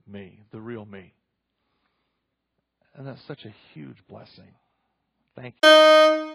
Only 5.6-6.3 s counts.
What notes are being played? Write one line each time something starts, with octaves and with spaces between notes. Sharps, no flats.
D#4